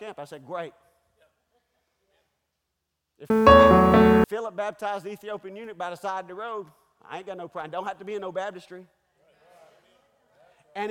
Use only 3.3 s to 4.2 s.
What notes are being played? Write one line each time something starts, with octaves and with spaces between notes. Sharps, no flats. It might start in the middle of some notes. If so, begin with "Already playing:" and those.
Already playing: A3
E2 C#5
F#3
A3